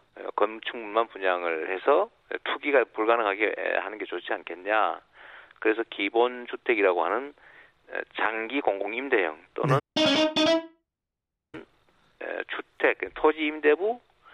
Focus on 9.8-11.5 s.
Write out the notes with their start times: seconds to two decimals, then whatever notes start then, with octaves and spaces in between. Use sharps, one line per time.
9.97 D#4
10.06 C#4
10.16 D#4
10.37 D#4
10.46 E4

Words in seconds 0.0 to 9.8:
어, 건축물만 분양을 해서 투기가 불가능하게 하는 게 좋지 않겠냐. 그래서 기본 주택이라고 하는 에, 장기 공공 임대형 또는